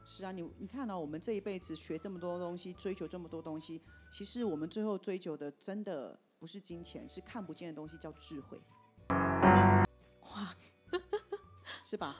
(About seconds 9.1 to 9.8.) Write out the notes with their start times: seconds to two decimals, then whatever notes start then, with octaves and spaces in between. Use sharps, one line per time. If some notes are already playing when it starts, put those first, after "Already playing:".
Already playing: F#1 F#2 E3
9.42 G1 G2 F#3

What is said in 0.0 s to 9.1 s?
是啊，你你看到、我们这一辈子学这么多东西，追求这么多东西，其实我们最后追求的真的不是金钱，是看不见的东西，叫智慧。